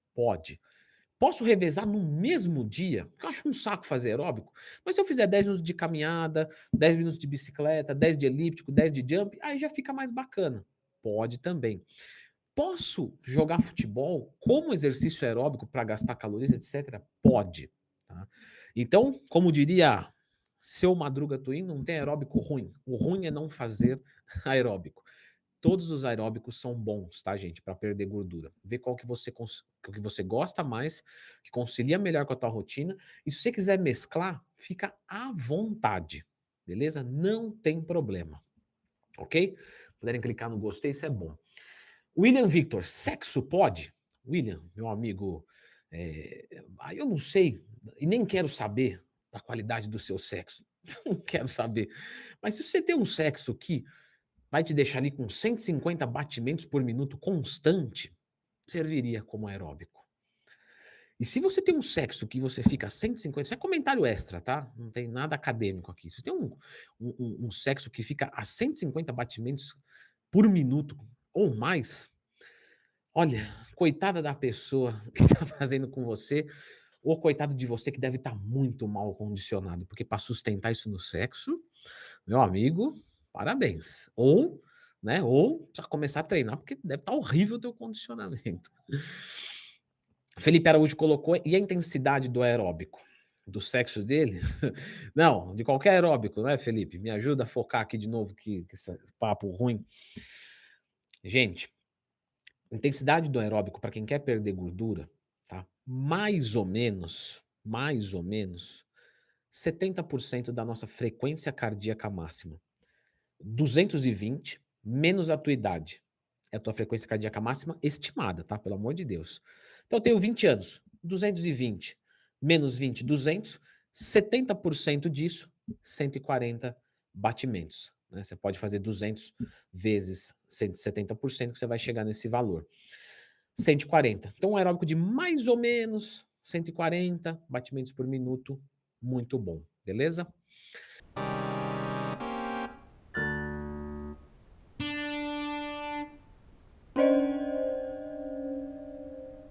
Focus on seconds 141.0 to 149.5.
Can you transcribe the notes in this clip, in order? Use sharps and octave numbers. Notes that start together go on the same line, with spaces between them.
C3 D#3 G3 G#3 C#4 D5
A#3 C4 C#4 G4
D2 F6 F#6 A6
D4
C#4 D4 C5 D5 D#5